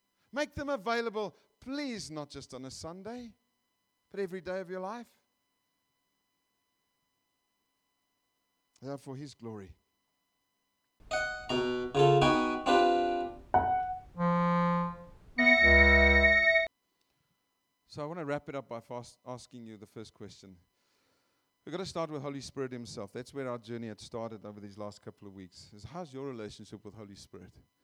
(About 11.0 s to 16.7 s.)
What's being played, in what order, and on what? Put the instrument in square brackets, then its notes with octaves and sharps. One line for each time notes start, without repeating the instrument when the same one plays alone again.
[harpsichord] D#5 F#5
B2 A#5
C#3 F4 A4
B3 D#4 F#4 G5 G#5
C4 D4 F4 G4 B4
[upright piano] F#5
[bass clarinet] F3
[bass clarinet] B3 [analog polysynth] E5 A#6 C#7
[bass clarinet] C#2